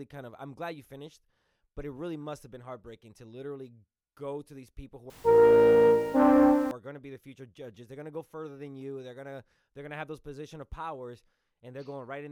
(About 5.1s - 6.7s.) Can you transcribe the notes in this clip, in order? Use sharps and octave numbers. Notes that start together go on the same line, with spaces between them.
A1 A#4
C4 D4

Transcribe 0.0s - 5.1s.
kind of I'm glad you finished, but it really must have been heartbreaking to literally go to these people who